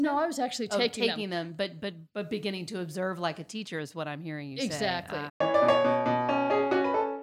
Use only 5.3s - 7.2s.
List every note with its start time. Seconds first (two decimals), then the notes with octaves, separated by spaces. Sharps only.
5.40 E3 C#5
5.54 D5
5.62 B2
5.68 C#5
5.84 B2
6.06 B2
6.29 C#4
6.50 C#4 G#4
6.71 C#4 F#4
6.84 B4
6.94 C#4 A4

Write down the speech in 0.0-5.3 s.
No, I was actually Oh, taking, them. taking them, but but but beginning to observe like a teacher is what I'm hearing you say. Exactly, Uh-huh.